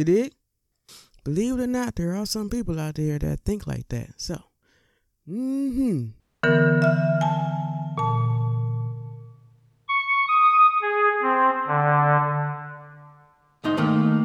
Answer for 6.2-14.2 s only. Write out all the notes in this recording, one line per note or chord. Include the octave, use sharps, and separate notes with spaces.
D3 E3 B3 A#4
E5 F6
G#5 A5
A#2 A5
C#6
D#6
G#4
C4
D3
D2 G#2 D#4 C6
D#3 A3 A#3